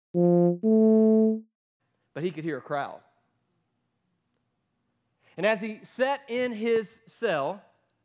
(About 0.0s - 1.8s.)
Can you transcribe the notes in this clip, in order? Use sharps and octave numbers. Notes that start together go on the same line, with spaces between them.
F3
A3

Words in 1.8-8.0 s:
but he could hear a crowd. And as he sat in his cell,